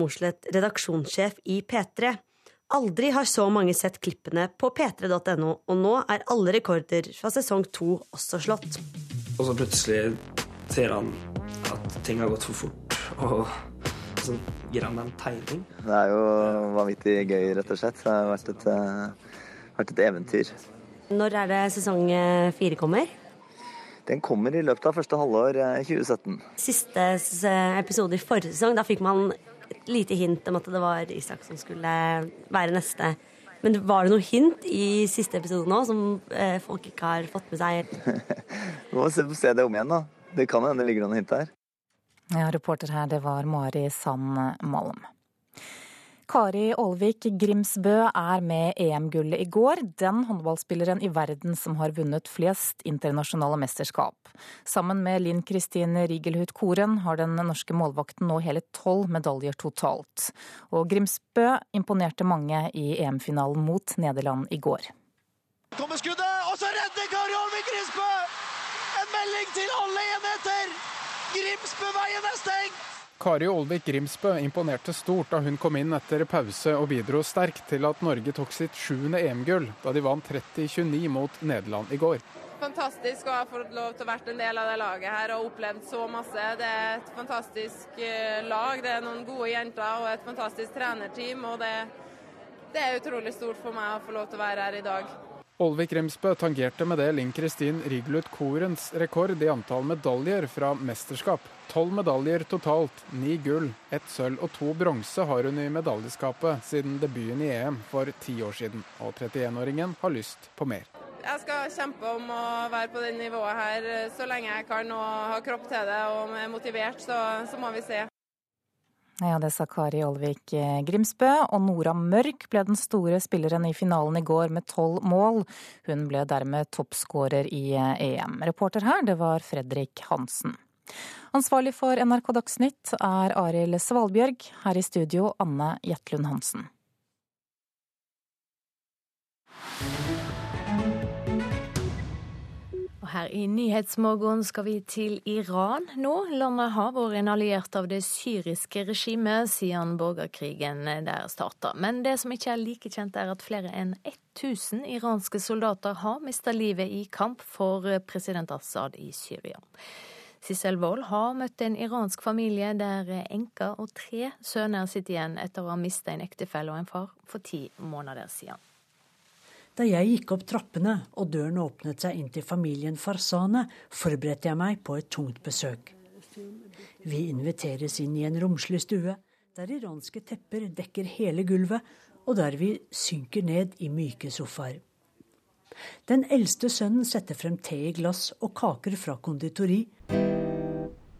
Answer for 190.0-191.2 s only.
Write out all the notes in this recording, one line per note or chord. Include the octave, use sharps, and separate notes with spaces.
D#3 G3 B3 D#4 E4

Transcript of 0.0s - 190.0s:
Mosleth, redaksjonssjef i P3. Aldri har så mange sett klippene på p3.no, og nå er alle rekorder fra sesong to også slått. Og så plutselig ser han at ting har gått for fort, og så gir han en tegning. Det er jo vanvittig gøy, rett og slett. Det har vært et, uh, vært et eventyr. Når er det sesong eh, fire kommer? Den kommer i løpet av første halvår 2017. Eh, Siste episode i forrige sesong, da fikk man et lite hint om at det var Isak som skulle være neste. Men var det noe hint i siste episode nå som eh, folk ikke har fått med seg? Vi må se, se det om igjen, da. Det kan hende det ligger noen hint der. Ja, reporter her, det var Mari Sand Malm. Kari Aalvik Grimsbø er med EM-gullet i går, den håndballspilleren i verden som har vunnet flest internasjonale mesterskap. Sammen med Linn Kristin Rigelhut Koren har den norske målvakten nå hele tolv medaljer totalt. Og Grimsbø imponerte mange i EM-finalen mot Nederland i går. Kommer skuddet, og så redder Kari Aalvik Grimsbø! En melding til alle enheter! Grimsbø-veien er stengt! Kari Olvik Grimsbø imponerte stort da hun kom inn etter pause og bidro sterkt til at Norge tok sitt sjuende EM-gull da de vant 30-29 mot Nederland i går. Fantastisk å ha fått lov til å være en del av det laget her og opplevd så masse. Det er et fantastisk eh, lag. Det er noen gode jenter og et fantastisk trenerteam. og det, det er utrolig stort for meg å få lov til å være her i dag. Olvik Remsbø tangerte med det Linn Kristin Riglut Korens rekord i antall medaljer fra mesterskap. Tolv medaljer totalt, ni gull, ett sølv og to bronse har hun i medaljeskapet siden debuten i EM for ti år siden. Og 31-åringen har lyst på mer. Jeg skal kjempe om å være på det nivået her så lenge jeg kan og har kropp til det og er motivert, så, så må vi se. Ja, det sa Kari Olvik eh, Grimsbø. Og Nora Mørk ble den store spilleren i finalen i går med tolv mål. Hun ble dermed toppskårer i EM. Eh, e Reporter her, det var Fredrik Hansen. Ansvarlig for NRK Dagsnytt er Arild Svalbjørg. Her i studio Anne Jetlund Hansen. her i Nyhetsmorgen skal vi til Iran nå. Landet har vært en alliert av det syriske regimet siden borgerkrigen der starta. Men det som ikke er like kjent, er at flere enn 1000 iranske soldater har mista livet i kamp for president Assad i Syria. Sissel Wold har møtt en iransk familie der enka og tre sønner sitter igjen etter å ha mista en ektefelle og en far for ti måneder siden. Da jeg gikk opp trappene og døren åpnet seg inn til familien Farsane, forberedte jeg meg på et tungt besøk. Vi inviteres inn i en romslig stue, der iranske tepper dekker hele gulvet, og der vi synker ned i myke sofaer. Den eldste sønnen setter frem te i glass og kaker fra konditori